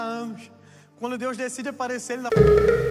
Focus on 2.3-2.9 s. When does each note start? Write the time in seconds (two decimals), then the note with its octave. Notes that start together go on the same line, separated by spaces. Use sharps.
2.32 A4
2.36 C2 C3 D#3 G#4
2.47 G#4
2.58 A4
2.68 A#4